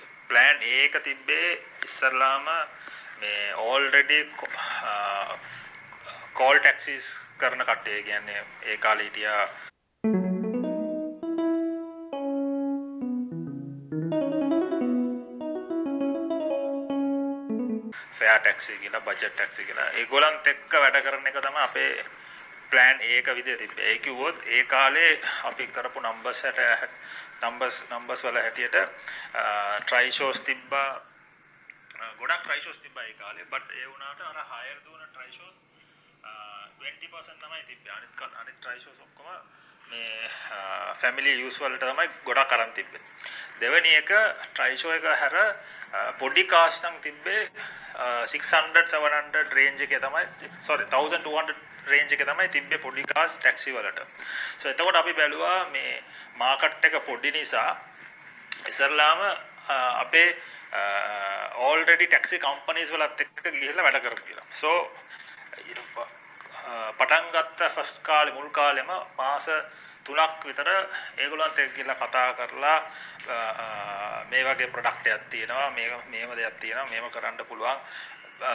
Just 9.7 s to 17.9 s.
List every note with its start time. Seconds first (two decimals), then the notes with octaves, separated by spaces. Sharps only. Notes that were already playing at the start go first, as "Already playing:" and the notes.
10.04 A3
10.14 F#3
10.24 F#3
10.44 A3
10.54 B3
10.64 D#4
11.23 E4
11.38 E4
12.13 C#4
13.02 B3
13.32 E3
13.47 C#3
13.92 D#3
14.02 E3
14.12 D#4
14.21 C#4
14.32 D#4
14.41 C#4
14.51 E4
14.61 F#4
14.71 E4
14.81 B3
15.41 D#4
15.55 F#4
15.70 E4
15.86 C#4
16.01 C#4
16.15 E4
16.30 E4
16.40 D#4
16.50 C#4
16.90 C#4
17.50 A3
17.59 B3
17.69 A3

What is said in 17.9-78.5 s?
ෆෙයා ටැක්සි කියලා බජට් ටැක්සි කියලා. ඒගොල්ලන්ත් එක්ක වැඩ කරන එක තමයි අපේ ප්ලෑන් ඒක විදිහට තිබ්බේ. ඒ කිව්වොත් ඒ කාලේ අපි කරපු නම්බර්ස් හැට නම්බර්ස් නම්බර්ස් වල හැටියට ට්‍රයි ෂෝස් තිබ්බා. ගොඩක් ට්‍රයි ෂෝස් තිබ්බා ඒ කාලේ. බට් ඒ වුණාට අර හයර් දුවන ට්‍රයි ෂෝස් 20% තමයි තිබ්බේ. අනිත් අනිත් ට්‍රයි ෂෝස් ඔක්කොම මේ ෆැමිලි යූස් වලට තමයි ගොඩක් අරන් තිබ්බේ. දෙවෙනි එක ට්‍රයි ෂෝ එක හැර පොඩි කාස් නම් තිබ්බේ 600 700 රේන්ජ් එකේ තමයි sorry 1200 රේන්ජ් එකේ තමයි තිබ්බේ පොඩි කාස් ටැක්සි වලට. so එතකොට අපි බැලුවා මේ මාකට් එක පොඩි නිසා ඉස්සරලාම අපේ already taxi companies වලත් එක්ක ගිහිල්ලා වැඩ කරමු කියලා. so පටන් ගත්ත ෆස්ට් කාලේ මුල් කාලෙම මාස තුනක් විතර ඒගොල්ලන්ට ගිහිල්ලා කතා කරලා මේ වගේ ප්‍රොඩක්ට් එකක් තියෙනවා මේක මේව දෙයක් තියෙනවා මේව කරන්න පුළුවන්.